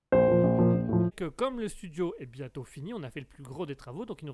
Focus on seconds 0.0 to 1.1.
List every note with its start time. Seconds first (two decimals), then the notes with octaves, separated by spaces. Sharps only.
0.12 A#1 C5
0.28 A#2 F3
0.43 A#1
0.58 A#2 F3
0.73 A#1
0.89 A2 F3